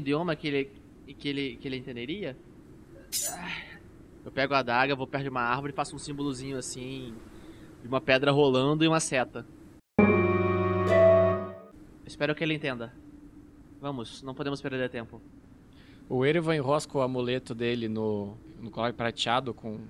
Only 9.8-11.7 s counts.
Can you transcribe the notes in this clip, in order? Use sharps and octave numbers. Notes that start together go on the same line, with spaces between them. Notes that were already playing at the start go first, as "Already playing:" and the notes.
G2 F#3 G#3 F4 G4 D#5 D7
A4 B4 D5 E5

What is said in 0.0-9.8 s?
idioma que ele, que ele, que ele entenderia? Ah, Eu pego a adaga, vou perto de uma árvore e faço um símbolozinho assim, de uma pedra rolando e uma seta.